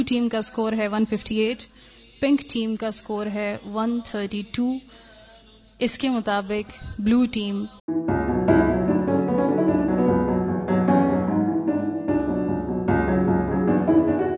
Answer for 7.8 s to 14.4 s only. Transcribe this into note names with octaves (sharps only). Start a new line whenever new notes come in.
E3
C#2
B2 F#3
C#2 E4
B2 F#3
D2 D4
D3 F#3 C#4
D2 B3
C#4
D3 F#3 D4
E4
C#2 D4
D4
B2 F#3
B3
C#2
B2 F#3
E2
B2 F#3
E2 C#4
B2 F#3
G#2
E3
G#2 D4
E3
C#2 D4
B2 F#3
C#2
B2 F#3
C#2
C#3 F#3
C#2
C#3 F#3
E2 D4
C#3 E3 E4
E2 D4
F#4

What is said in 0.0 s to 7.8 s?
ٹیم کا سکور ہے 158 پنک ٹیم کا سکور ہے 132 اس کے مطابق بلو ٹیم